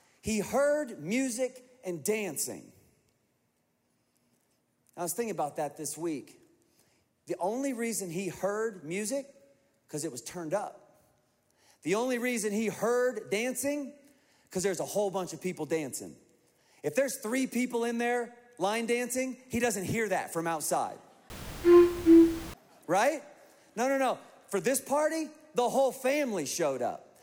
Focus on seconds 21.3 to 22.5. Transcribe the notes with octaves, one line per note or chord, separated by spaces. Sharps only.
F4
E4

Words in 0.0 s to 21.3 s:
he heard music and dancing. I was thinking about that this week. The only reason he heard music, because it was turned up. The only reason he heard dancing, because there's a whole bunch of people dancing. If there's three people in there line dancing, he doesn't hear that from outside,